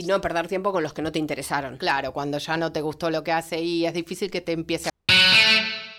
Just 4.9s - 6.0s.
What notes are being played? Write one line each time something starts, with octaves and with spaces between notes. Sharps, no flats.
F#3
A3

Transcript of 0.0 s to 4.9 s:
Y no perder tiempo con los que no te interesaron. Claro, cuando ya no te gustó lo que hace y es difícil que te empiece